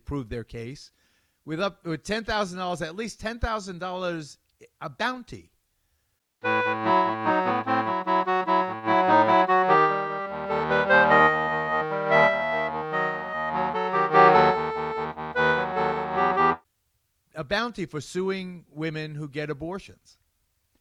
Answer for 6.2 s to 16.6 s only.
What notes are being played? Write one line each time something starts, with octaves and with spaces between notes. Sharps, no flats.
A2 B4
A2
F#3 E4
A2
F#3 D#4
A2 B3
A2 C4
F#3 E4
F#3 E4
F#3 F#4
F#3 E4
A2
F#3 E4
A2 D#4
F#3 E4
F#3 F#4
D#3 G4
G3
G3
D#2
D#2 A4
G3 B4
D#2 C5
D#3 D#5
D#2
D#3
D#3
G3
D#2 E5
D#2
D#3
D#3
F#3 D#5
D#2
D#2
F#3
F#3 A4
D#3 G4
F#3 G4
D#2 A4
D#2
D#2
D#2
D#2
D#2 B4
F#3
D#2 A4
F#3
E2 G4
E2 G4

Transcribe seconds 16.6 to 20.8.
a bounty for suing women who get abortions.